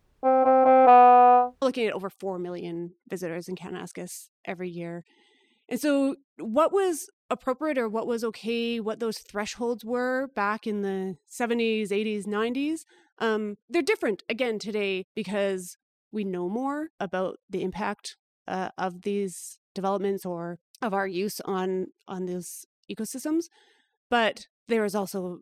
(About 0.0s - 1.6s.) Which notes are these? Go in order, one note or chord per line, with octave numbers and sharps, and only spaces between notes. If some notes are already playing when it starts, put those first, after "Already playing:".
C4
C4
C4
B3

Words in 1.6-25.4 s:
looking at over 4 million visitors in Kananaskis every year. And so, what was appropriate or what was okay, what those thresholds were back in the 70s, 80s, 90s, um, they're different again today because we know more about the impact uh, of these developments or of our use on on these ecosystems but there is also